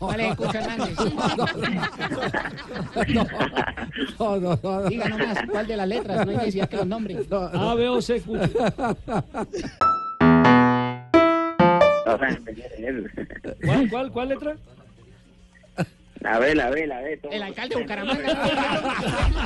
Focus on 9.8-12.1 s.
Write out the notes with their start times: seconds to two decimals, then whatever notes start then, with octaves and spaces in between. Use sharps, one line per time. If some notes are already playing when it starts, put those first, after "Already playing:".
9.81 E6
10.21 E2
10.45 B2
11.14 E4
11.59 F3
11.81 D5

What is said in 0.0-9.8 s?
¿Cuál es el Cucho Hernández? No, no, no. Diga nomás, ¿cuál de las letras? No hay necesidad que los nombre. A, B o C.